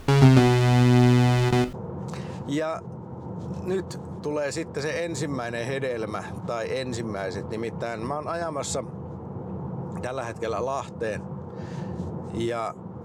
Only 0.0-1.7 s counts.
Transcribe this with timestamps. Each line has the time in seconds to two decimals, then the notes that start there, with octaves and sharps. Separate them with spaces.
0.08 C#3
0.22 C3
0.37 B2
1.53 B2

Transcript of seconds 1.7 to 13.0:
Ja nyt tulee sitten se ensimmäinen hedelmä tai ensimmäiset, nimittäin mä oon ajamassa tällä hetkellä Lahteen ja